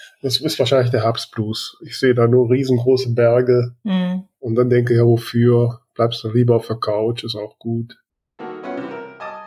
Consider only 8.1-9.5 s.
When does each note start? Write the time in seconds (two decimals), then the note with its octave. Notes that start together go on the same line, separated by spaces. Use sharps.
8.39 D#3 A#3 F#4 A4
8.63 B3 C#4 E4 F4 F#5
8.77 C3 E3
8.91 A#4
9.20 D#5 G#5 A5 D6 D#6